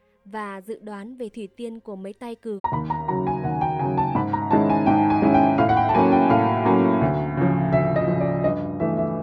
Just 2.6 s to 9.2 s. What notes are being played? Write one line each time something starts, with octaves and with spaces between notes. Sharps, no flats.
A#5
D#2 B5
A#5
C#3 F#3 A#5
G#5
D#2 F#5
G5
C#3 F#3 G#5
A5
G#2 B5
A#5
D#3 G#3 C#4 E4 A5
G#5
G#2 G5
G#5
D#3 G#3 C#4 E4
G5
A2 F5
F#5
G5
A5
F#3 A#3 C#4 G#5
G5
A2 F5
F#3 A#3 C#4
D2
C#3 F3
D2 E5
D#5
C#3 F3
D5
G2 D#5
E3 A3 E5
E5